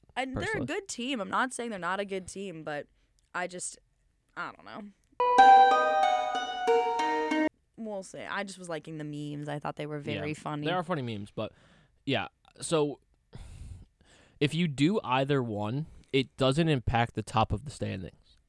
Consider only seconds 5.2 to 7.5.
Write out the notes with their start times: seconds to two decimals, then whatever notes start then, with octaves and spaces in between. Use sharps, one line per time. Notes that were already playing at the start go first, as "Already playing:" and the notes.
Already playing: B4
5.38 G5
5.71 D#5
6.03 F#5
6.35 F#5
6.67 A#4
6.99 D#4
7.31 D#4